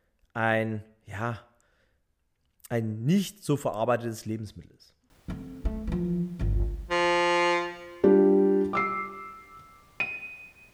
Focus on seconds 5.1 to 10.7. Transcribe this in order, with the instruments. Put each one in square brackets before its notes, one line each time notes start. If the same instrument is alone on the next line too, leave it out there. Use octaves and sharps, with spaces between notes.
[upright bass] D3 C4
A3
E3 F3
G1 C#2
[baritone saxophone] F3
[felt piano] G3 D4 F4 G4
D6 E6 C7
D#7